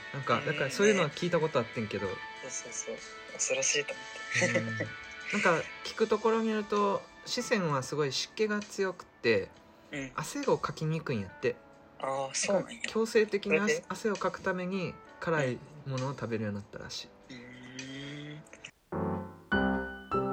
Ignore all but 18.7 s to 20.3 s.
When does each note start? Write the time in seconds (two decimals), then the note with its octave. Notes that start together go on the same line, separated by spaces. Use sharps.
18.92 F#2 E3 A3 C4
19.52 C2 C3 G3 C4 F#6
20.12 C3 G3 C4 E6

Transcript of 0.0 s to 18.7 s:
なんかうん。だからそういうのは聞いたことあってんけど、うん、そうそうそう。恐ろしいと思って。なんか聞くところによると四川はすごい湿気が強くってうん。汗をかきにくいんやって。ああ、そうなんや。強制的に汗汗をかくために辛いものを食べるようになったらしい、うーん。